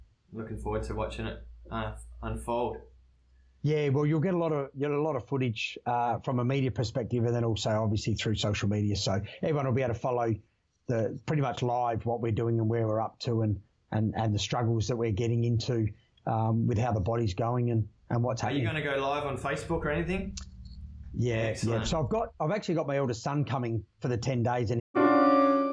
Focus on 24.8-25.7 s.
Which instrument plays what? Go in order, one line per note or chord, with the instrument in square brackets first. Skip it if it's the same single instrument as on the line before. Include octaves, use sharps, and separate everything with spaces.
[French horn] C#4 [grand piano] D4 F4 F#4 [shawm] D6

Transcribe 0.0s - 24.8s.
looking forward to watching it uh, unfold. Yeah, well, you'll get a lot of get a lot of footage uh, from a media perspective, and then also obviously through social media. So everyone will be able to follow the pretty much live what we're doing and where we're up to, and and, and the struggles that we're getting into um, with how the body's going and, and what's happening. Are you going to go live on Facebook or anything? Yeah, Excellent. yeah. So I've got I've actually got my eldest son coming for the ten days, and